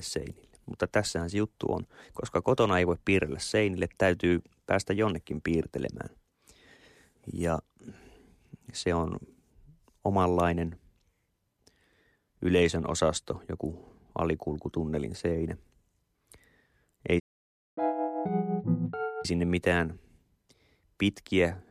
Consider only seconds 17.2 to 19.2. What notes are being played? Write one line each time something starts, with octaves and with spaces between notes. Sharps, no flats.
D#4 B4 E5 F5 G#5
F3 G3 G#4 F#5
A2 E3 F3 B3
A4 F#5 F6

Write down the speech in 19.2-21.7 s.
sinne mitään pitkiä